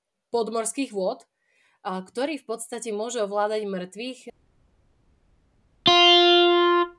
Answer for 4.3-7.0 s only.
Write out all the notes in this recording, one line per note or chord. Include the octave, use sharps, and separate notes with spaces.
F4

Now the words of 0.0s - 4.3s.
podmorských vôd, ktorý v podstate môže ovládať mŕtvych.